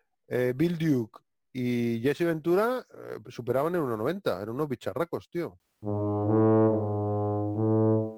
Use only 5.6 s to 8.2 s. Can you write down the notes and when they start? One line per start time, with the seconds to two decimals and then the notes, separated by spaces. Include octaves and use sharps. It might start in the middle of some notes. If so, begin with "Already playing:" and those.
5.83 G#2
6.26 A2
6.69 G#2
7.55 A2